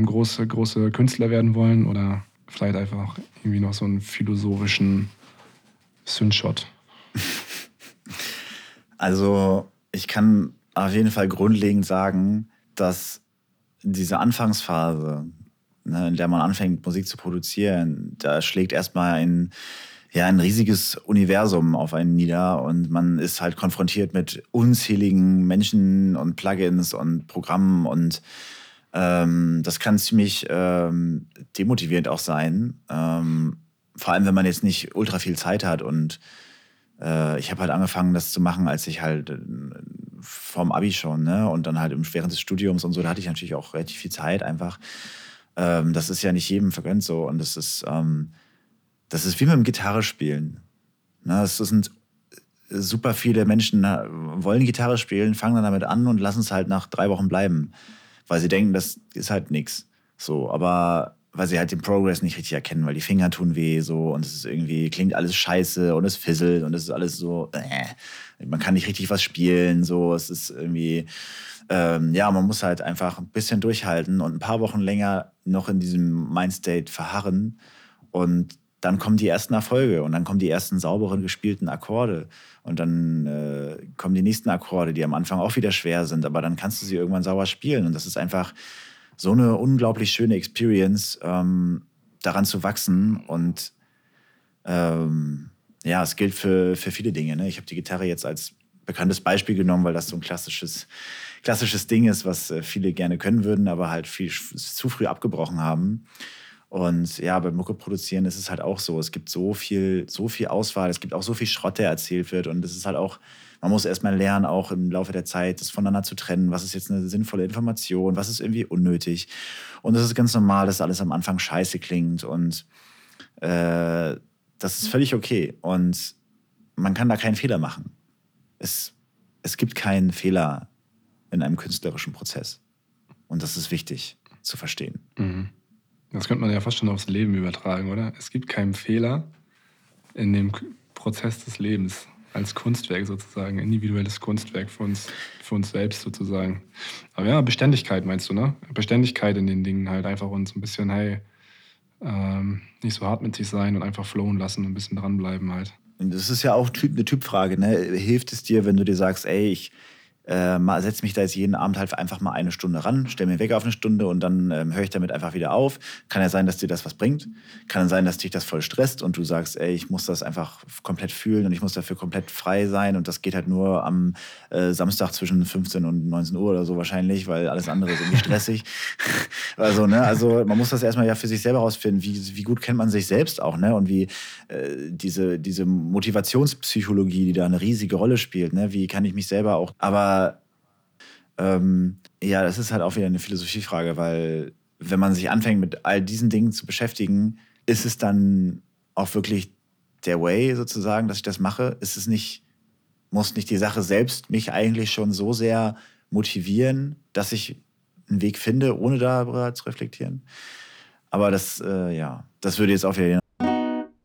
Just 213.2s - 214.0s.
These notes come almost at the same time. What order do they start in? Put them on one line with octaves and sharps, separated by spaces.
B3 D#4 F#4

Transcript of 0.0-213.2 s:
große, große Künstler werden wollen oder vielleicht einfach irgendwie noch so einen philosophischen Synthshot. Also ich kann auf jeden Fall grundlegend sagen, dass diese Anfangsphase, ne, in der man anfängt, Musik zu produzieren, da schlägt erstmal ein, ja, ein riesiges Universum auf einen nieder und man ist halt konfrontiert mit unzähligen Menschen und Plugins und Programmen und ähm, das kann ziemlich ähm, demotivierend auch sein. Ähm, vor allem, wenn man jetzt nicht ultra viel Zeit hat. Und äh, ich habe halt angefangen, das zu machen, als ich halt äh, vom Abi schon, ne? Und dann halt während des Studiums und so, da hatte ich natürlich auch relativ viel Zeit einfach. Ähm, das ist ja nicht jedem vergönnt so. Und das ist, ähm, das ist wie mit dem Gitarre spielen. Ne? Das sind super viele Menschen wollen Gitarre spielen, fangen dann damit an und lassen es halt nach drei Wochen bleiben weil sie denken, das ist halt nichts. So, aber weil sie halt den Progress nicht richtig erkennen, weil die Finger tun weh so und es ist irgendwie, klingt alles scheiße und es fisselt und es ist alles so, äh, man kann nicht richtig was spielen, so, es ist irgendwie, ähm, ja, man muss halt einfach ein bisschen durchhalten und ein paar Wochen länger noch in diesem Mindstate verharren und dann kommen die ersten Erfolge und dann kommen die ersten sauberen gespielten Akkorde und dann äh, kommen die nächsten Akkorde, die am Anfang auch wieder schwer sind, aber dann kannst du sie irgendwann sauber spielen und das ist einfach so eine unglaublich schöne Experience, ähm, daran zu wachsen und ähm, ja, es gilt für, für viele Dinge. Ne? Ich habe die Gitarre jetzt als bekanntes Beispiel genommen, weil das so ein klassisches, klassisches Ding ist, was äh, viele gerne können würden, aber halt viel zu früh abgebrochen haben. Und ja, beim Mucke produzieren ist es halt auch so. Es gibt so viel, so viel Auswahl, es gibt auch so viel Schrott, der erzählt wird. Und es ist halt auch, man muss erstmal lernen, auch im Laufe der Zeit, das voneinander zu trennen. Was ist jetzt eine sinnvolle Information? Was ist irgendwie unnötig? Und es ist ganz normal, dass alles am Anfang scheiße klingt. Und äh, das ist völlig okay. Und man kann da keinen Fehler machen. Es, es gibt keinen Fehler in einem künstlerischen Prozess. Und das ist wichtig zu verstehen. Mhm. Das könnte man ja fast schon aufs Leben übertragen, oder? Es gibt keinen Fehler in dem Prozess des Lebens als Kunstwerk sozusagen, individuelles Kunstwerk für uns, für uns selbst sozusagen. Aber ja, Beständigkeit meinst du, ne? Beständigkeit in den Dingen halt einfach uns ein bisschen, hey, ähm, nicht so hart mit sich sein und einfach flowen lassen und ein bisschen dranbleiben halt. Das ist ja auch eine Typfrage, ne? Hilft es dir, wenn du dir sagst, ey, ich äh, setze mich da jetzt jeden Abend halt einfach mal eine Stunde ran, stelle mir weg auf eine Stunde und dann ähm, höre ich damit einfach wieder auf. Kann ja sein, dass dir das was bringt. Kann sein, dass dich das voll stresst und du sagst, ey, ich muss das einfach komplett fühlen und ich muss dafür komplett frei sein und das geht halt nur am äh, Samstag zwischen 15 und 19 Uhr oder so wahrscheinlich, weil alles andere ist irgendwie stressig. also, ne, also man muss das erstmal ja für sich selber rausfinden, wie, wie gut kennt man sich selbst auch, ne? Und wie äh, diese, diese Motivationspsychologie, die da eine riesige Rolle spielt, ne? Wie kann ich mich selber auch. Aber ähm, ja, das ist halt auch wieder eine Philosophiefrage, weil wenn man sich anfängt mit all diesen Dingen zu beschäftigen, ist es dann auch wirklich der Way sozusagen, dass ich das mache? Ist es nicht, muss nicht die Sache selbst mich eigentlich schon so sehr motivieren, dass ich einen Weg finde, ohne darüber zu reflektieren? Aber das, äh, ja, das würde jetzt auch wieder den